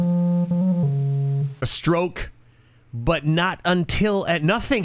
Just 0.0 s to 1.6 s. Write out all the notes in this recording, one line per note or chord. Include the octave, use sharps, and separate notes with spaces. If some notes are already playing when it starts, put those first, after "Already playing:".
Already playing: F3
F3
F#3
F3
C#3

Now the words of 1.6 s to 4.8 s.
a stroke, but not until at nothing